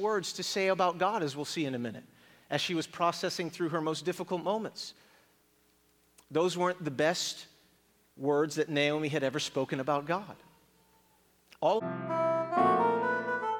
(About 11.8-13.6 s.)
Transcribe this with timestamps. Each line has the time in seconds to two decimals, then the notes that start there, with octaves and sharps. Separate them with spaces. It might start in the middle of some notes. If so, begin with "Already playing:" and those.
Already playing: C2 C3 F3
12.09 E4
12.51 F4
12.56 A#2 F3 A3 C4 E4 F#4
12.79 A#4
13.02 B4
13.27 B4
13.42 A4